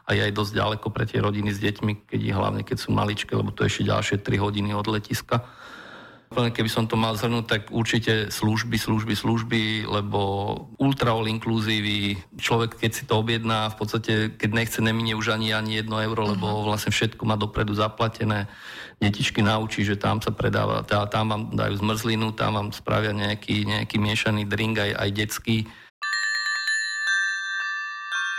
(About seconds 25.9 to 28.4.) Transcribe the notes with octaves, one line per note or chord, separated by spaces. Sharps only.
D6 G6 A6
A#6
A6
A#6
A6
D6 G6 A#6
A6
D6 G6
D6 G6
C#6 F6 G6